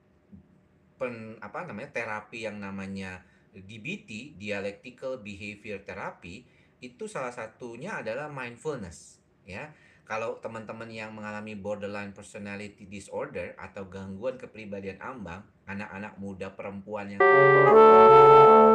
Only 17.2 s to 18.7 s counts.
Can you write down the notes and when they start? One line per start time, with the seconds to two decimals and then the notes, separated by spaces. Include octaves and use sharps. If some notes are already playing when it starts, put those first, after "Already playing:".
Already playing: F#3 G4
17.32 C#3
17.52 D2
17.65 G#4
17.70 A3 A4
17.90 F#3
18.09 C#3
18.28 D2
18.47 A3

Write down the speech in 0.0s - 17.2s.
pen apa namanya terapi yang namanya DBT dialectical behavior therapy itu salah satunya adalah mindfulness ya. Kalau teman-teman yang mengalami borderline personality disorder atau gangguan kepribadian ambang, anak-anak muda perempuan yang